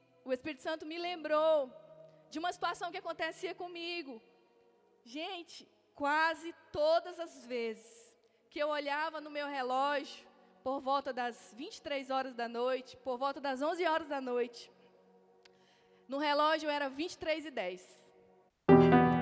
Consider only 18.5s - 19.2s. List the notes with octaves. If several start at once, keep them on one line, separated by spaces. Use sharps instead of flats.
E2 B2 G4
B3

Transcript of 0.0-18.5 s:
o Espírito Santo me lembrou de uma situação que acontecia comigo. Gente, quase todas as vezes que eu olhava no meu relógio, por volta das 23 horas da noite, por volta das 11 horas da noite, no relógio era 23 e 10.